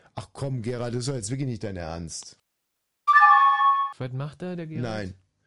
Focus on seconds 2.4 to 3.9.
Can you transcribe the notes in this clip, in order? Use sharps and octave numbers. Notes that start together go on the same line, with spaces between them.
D6
A6
G#5
C#6